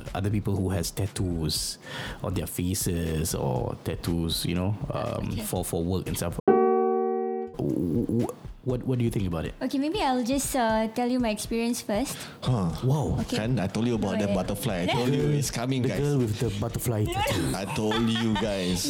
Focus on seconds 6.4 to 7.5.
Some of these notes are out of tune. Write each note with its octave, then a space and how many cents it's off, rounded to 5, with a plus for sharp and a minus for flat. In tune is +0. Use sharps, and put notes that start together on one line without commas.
A#3 -25 F#4 +40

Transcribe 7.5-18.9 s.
W- w- What what do you think about it? Okay, maybe I'll just uh, tell you my experience first. huh. Wow. Okay. Kan I told you about the yeah. butterfly. I told you it's coming The guys. girl with the butterfly tattoo. I told you guys.